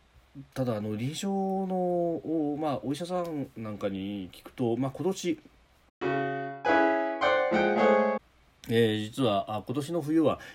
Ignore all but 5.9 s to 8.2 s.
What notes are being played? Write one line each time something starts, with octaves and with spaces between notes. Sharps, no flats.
C#3 F#4
C#4 E4 G#4 B4 G#5
C5 D5 F#5 G5 C6
F3 G#3 F#5 G5
G#3 A3 G#4 C5 C#5 F#5